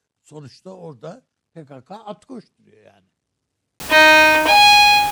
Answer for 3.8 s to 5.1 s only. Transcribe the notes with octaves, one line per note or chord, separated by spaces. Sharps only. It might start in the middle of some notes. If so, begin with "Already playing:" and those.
D#4
G#5